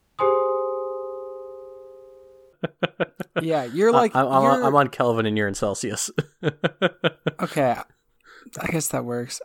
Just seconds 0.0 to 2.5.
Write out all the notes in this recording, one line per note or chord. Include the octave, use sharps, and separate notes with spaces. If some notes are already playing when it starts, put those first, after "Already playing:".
G4 G#4 C5 G#5 C6 D#6